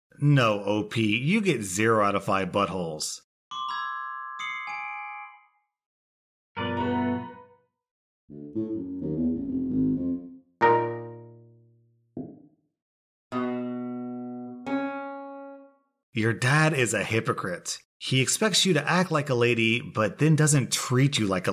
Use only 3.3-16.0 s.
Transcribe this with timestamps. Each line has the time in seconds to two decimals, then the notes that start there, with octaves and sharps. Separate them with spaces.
3.51 C6 D6
3.69 B5 E6 G#6
4.39 D#6 C7 C#7 F#7
4.67 G#5 D7
6.57 G2 B2 F3 A#4 B4 D5
6.77 A3 B3 F#4 B4 A#5
8.30 D2
8.55 A2
8.75 F#2
9.01 D#2
9.16 E2
9.34 A1
9.47 F1
9.69 G#1
9.96 F2
10.61 A#2 D#4 A#4 A#5
13.32 B2
14.66 C#4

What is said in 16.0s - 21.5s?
Your dad is a hypocrite. He expects you to act like a lady, but then doesn't treat you like a